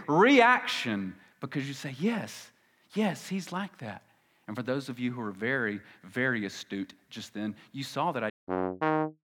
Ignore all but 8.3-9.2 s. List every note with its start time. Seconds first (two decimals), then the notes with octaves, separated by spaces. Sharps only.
8.49 F#2
8.81 D#3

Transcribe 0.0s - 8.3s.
reaction because you say, Yes, yes, He's like that. And for those of you who are very, very astute just then, you saw that I